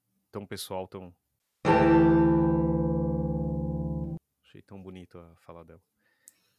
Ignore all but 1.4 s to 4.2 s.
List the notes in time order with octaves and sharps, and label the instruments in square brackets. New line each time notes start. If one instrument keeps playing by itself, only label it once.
[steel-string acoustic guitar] D2 E3 G4 A5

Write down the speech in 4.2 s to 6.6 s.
Achei tão bonito a falar dela.